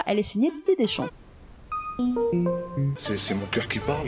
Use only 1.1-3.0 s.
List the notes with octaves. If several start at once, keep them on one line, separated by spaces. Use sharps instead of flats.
D#6
B3
A#4
F3
C5
C#3